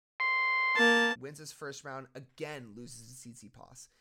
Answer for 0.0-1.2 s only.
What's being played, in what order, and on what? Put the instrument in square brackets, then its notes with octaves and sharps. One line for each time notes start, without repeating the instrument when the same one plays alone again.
[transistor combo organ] C6
[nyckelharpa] A#3 A5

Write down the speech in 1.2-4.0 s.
Wins his first round again, loses to Tsitsipas.